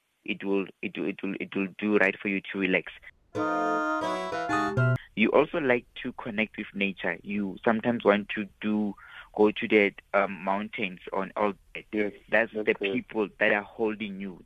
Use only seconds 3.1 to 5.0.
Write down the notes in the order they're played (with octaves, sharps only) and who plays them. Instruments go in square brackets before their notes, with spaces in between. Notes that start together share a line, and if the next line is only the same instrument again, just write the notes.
[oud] F3 A3 B3 [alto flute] D#4 [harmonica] F4
[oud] F#3 B3 [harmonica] E4 C#5
[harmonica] E3 [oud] B4 [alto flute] F5
[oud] C3 G#3 [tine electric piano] D#4 D#6 [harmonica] F#4 G#5 A5
[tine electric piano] B2 [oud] C5 [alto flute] E5 [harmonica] F6